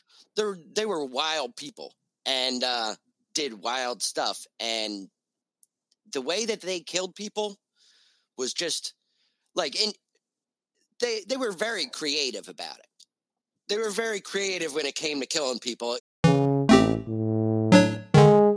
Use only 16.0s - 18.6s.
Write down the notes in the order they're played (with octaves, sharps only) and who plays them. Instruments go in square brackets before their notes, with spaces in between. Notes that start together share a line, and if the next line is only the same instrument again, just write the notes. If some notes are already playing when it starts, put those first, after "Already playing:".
[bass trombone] C#3 [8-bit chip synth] E3
[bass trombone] A1 [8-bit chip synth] A3 C4 G4
[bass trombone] A2
[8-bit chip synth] F#3 D4 C#5
[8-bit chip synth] D3 D#3 [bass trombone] G#3